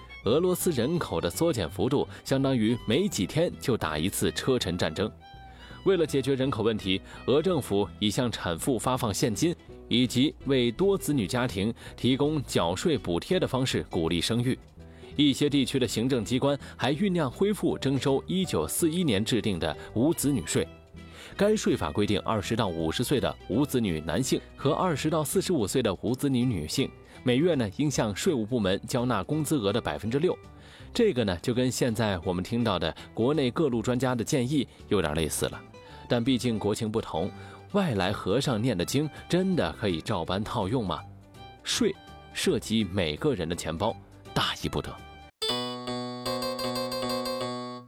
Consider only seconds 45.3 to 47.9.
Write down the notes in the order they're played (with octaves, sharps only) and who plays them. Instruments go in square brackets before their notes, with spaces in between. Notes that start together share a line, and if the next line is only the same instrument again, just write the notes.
[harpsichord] A4
B2 B4
B2
B2 C5
C5
C5
B2
C5
C5
B2
C5
C5
B2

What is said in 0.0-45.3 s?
俄罗斯人口的缩减幅度相当于没几天就打一次车臣战争。为了解决人口问题，俄政府已向产妇发放现金，以及为多子女家庭提供缴税补贴的方式鼓励生育。一些地区的行政机关还酝酿恢复征收1941年制定的无子女税。该税法规定，20到50岁的无子女男性和20到45岁的无子女女性，每月呢应向税务部门交纳工资额的百分之六。这个呢就跟现在我们听到的国内各路专家的建议有点类似了。但毕竟国情不同，外来和尚念的经真的可以照搬套用吗？税涉及每个人的钱包。大意不得，